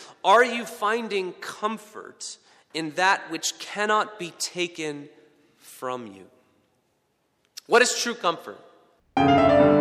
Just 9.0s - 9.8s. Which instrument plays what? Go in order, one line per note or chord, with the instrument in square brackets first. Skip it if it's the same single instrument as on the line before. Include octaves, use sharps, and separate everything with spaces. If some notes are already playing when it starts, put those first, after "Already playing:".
[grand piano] G1 F2 C#3 G5
F5
E5
D5
D3 G3